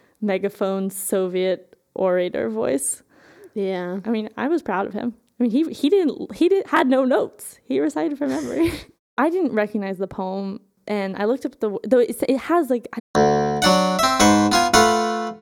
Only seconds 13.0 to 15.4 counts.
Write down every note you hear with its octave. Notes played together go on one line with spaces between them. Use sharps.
D2
F#3 D4 F#5
C4 E5
G#2 B4 C5 C#6
B3 F4 G#5
A3 F4 B4 F#5